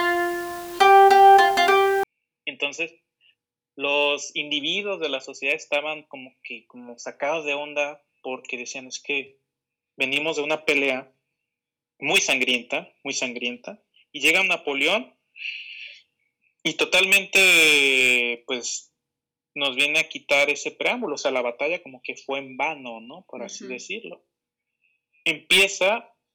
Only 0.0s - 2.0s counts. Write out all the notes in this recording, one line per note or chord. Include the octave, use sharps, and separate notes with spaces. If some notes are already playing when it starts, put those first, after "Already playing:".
Already playing: F4
G4
G4
F4
F4
G4